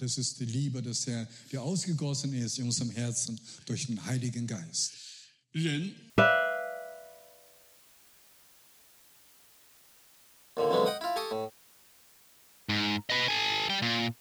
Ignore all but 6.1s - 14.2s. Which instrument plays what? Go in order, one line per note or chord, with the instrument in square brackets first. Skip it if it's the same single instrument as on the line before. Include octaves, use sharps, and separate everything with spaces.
[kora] B4 D5 E5 F5
[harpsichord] D#2 A#2 D3
F2 D3 E3 F#3 G#3 B3
D#5 F#5 G5 D#6
E4 F4
G4 A4 G#5 C#6 D#6
A2
[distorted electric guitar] G#2
B4 D#5
A4 G#5
G3 G5
A#2